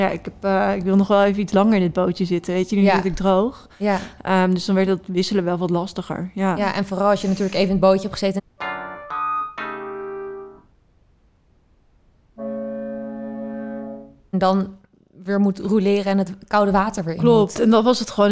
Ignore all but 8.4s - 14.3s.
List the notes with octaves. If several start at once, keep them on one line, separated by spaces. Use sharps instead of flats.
F#2 D3 F4 D5
D3 D#6
C#3 A3 D#4 G4
C#3 A3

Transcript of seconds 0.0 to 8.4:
ja, ik, heb, eh, ik wil nog wel even iets langer in dit bootje zitten. Weet je, nu Ja. zit ik droog. Ja. Ehm, dus dan werd dat wisselen wel wat lastiger. Ja, ja, en vooral als je natuurlijk even in het bootje hebt gezeten...